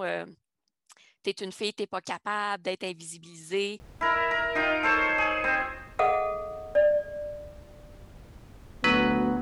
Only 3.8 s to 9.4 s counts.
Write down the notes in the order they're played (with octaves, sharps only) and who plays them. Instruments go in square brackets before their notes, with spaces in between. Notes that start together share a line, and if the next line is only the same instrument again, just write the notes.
[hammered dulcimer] E4 A#4
A#4
D#4 F4 G5
A4 C5 C#5
G#4
C4 C5
[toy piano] G#4 A4 D#5 F5 F#5
D5
[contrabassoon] D2 [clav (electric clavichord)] F#3 B4 [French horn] B3